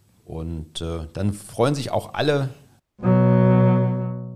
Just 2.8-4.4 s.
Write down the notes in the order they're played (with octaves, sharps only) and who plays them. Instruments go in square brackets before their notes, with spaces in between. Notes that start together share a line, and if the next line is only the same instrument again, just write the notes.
[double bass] B2 F#3